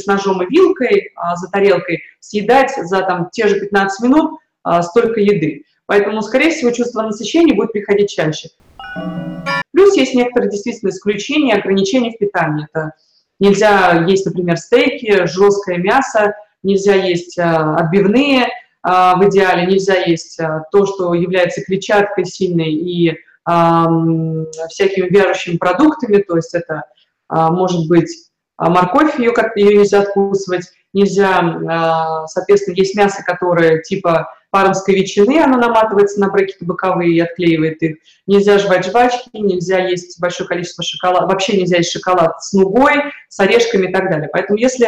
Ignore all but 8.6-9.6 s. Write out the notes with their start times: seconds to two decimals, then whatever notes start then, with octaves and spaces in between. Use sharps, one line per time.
8.79 G5 F#6
8.96 F3 F#3 D#4
9.16 D#3
9.46 C#4 B5 A6 D7